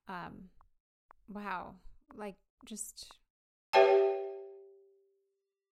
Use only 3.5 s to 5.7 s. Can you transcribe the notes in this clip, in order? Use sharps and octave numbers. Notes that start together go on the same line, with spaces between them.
G4 B4 C#5 E5 G5 A5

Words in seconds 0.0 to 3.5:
um, wow, like just